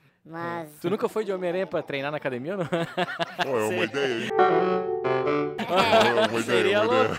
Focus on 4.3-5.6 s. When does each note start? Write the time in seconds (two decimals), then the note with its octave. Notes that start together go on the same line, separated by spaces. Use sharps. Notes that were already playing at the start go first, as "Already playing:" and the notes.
Already playing: G4 A4
4.39 G3 F#4
4.50 E3
4.60 F#3
5.05 C3
5.26 D3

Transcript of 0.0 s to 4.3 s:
Mas... Tu nunca foi de Homem-Aranha pra treinar na academia, não? Pô, é uma ideia, hein?